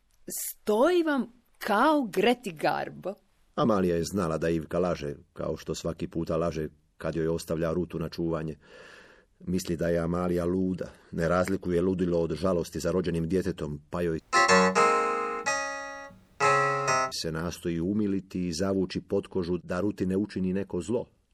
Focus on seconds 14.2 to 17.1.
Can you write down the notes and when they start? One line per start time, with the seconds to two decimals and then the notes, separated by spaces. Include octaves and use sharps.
14.33 C4 F4 G4 C#5
14.48 F#2 C#4 C#5 A5 C6 C#6
14.76 G#3 A#3 C4 D#4
15.46 C#4 D#5
16.41 C#3 C4 C#4
16.88 C3 D#5